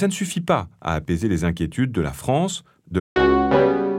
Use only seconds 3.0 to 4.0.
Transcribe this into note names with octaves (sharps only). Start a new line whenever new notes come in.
C#2 F#4
C#3 G3 B3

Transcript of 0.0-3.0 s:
ça ne suffit pas à apaiser les inquiétudes de la France, de